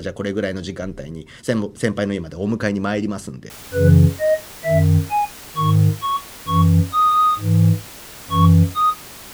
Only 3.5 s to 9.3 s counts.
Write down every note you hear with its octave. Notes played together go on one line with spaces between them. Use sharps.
F#2 C#3 E3 B4
D#5
F#2 D#3 E5
G#5
G#2 D#3 C#6
C#6
F#2 E3 C#6
D#6
G#2 E3
F#2 E3 C#6
D#6